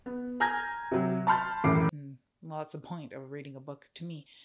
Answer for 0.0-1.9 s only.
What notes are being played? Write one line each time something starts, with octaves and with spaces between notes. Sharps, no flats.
B3
G#5 A#5 F6 G6 G#6 A#6
C3 F#3
A5 B5 C6 F6 G6 A6
E1 F#2 A2 D6 C7